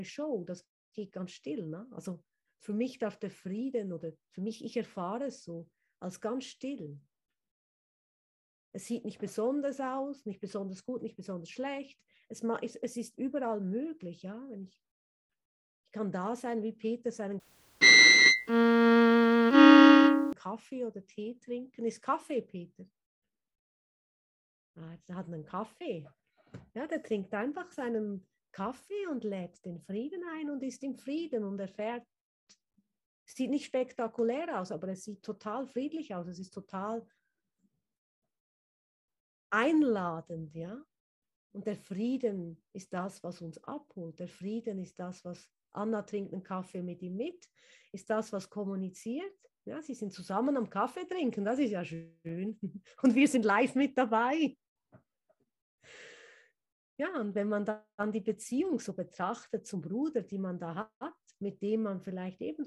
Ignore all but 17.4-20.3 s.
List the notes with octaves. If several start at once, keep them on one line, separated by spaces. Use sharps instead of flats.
B6 C7
A#3
C#4 D#4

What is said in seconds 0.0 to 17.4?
Show, das geht ganz still. Ne? Also für mich darf der Frieden oder für mich, ich erfahre es so als ganz still. Es sieht nicht besonders aus, nicht besonders gut, nicht besonders schlecht. Es, es ist überall möglich, ja. Wenn ich, ich kann da sein, wie Peter seinen